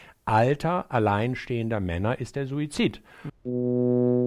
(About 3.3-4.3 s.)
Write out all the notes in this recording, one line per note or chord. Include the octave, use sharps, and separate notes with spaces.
B2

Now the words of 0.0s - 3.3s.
alter, alleinstehender Männer ist der Suizid.